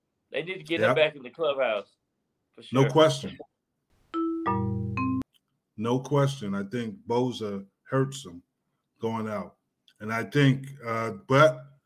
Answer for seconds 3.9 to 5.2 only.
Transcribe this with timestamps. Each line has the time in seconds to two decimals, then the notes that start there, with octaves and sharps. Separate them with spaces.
4.14 E4
4.46 F#2 A#2 G3
4.97 C4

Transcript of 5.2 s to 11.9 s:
no question. I think Bosa hurts them going out, and I think, uh, but